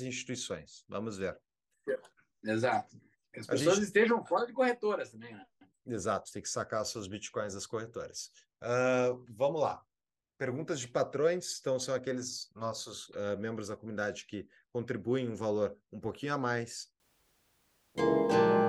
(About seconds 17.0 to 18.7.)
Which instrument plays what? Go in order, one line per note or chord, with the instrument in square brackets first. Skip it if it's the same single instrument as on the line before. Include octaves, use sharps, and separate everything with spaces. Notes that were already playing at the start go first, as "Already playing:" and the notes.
[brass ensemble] C#2 D3 E3 [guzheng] A#3 C6
[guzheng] A#2 D4 G4 [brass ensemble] F3 F#3 G#3